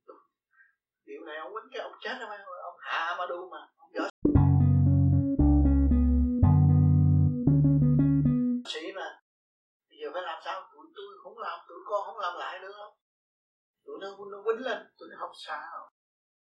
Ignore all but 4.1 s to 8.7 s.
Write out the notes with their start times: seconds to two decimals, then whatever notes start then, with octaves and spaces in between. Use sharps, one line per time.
4.25 D4
4.35 F#2 C#3 C#4
4.60 B3
4.86 C#4
5.13 C#4
5.38 C#2 C#3 D4
5.65 C#4
5.91 B3
6.42 F#2 D3 B3
6.69 B3
7.46 D2 D3 C#4
7.64 C#4
7.82 B3
7.99 C#4
8.25 B3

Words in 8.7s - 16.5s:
sĩ mà. Bây giờ phải làm sao? Tụi tôi không làm, tụi con không làm lại nữa. Không tụi nó nó quýnh lên, tụi nó không sao?